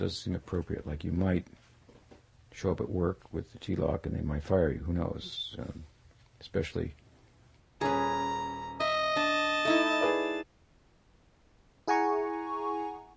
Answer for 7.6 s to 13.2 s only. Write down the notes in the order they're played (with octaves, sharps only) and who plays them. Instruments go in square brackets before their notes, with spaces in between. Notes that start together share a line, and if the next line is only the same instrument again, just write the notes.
[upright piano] D#1 C#4 [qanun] G#4 B4 [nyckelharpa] A#5
[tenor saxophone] D#5 [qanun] E5
[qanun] D4 [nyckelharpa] A5
[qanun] A3 D#4 E4
[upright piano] G#4 B4 D5
[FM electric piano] E4 G#4 F#5 G#5 A#5 C#6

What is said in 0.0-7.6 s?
does seem appropriate, like you might show up at work with the tilak and they might fire you. Who knows? Um, especially